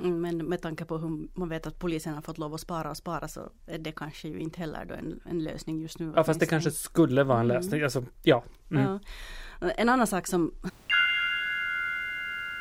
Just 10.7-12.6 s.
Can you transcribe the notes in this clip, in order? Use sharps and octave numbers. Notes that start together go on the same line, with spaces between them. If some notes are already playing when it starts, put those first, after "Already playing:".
F6 F#6 G#6 C7 F7